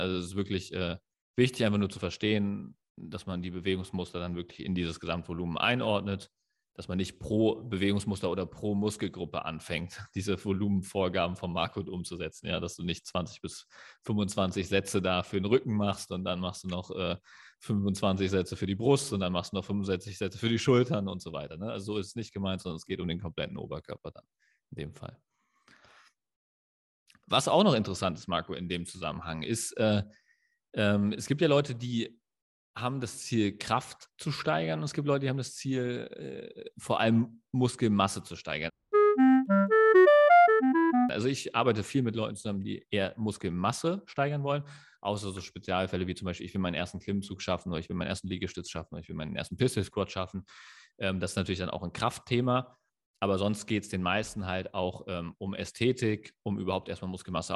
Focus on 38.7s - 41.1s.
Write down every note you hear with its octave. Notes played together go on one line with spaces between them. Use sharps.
G#4
C4
G3
A4
F#4
D5
F5
A4
C4
E4
B3